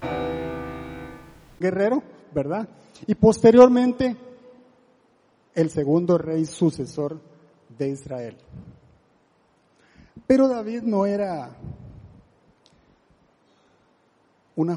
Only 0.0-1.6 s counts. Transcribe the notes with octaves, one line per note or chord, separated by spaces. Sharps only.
D#2 C3 E3 B3 D4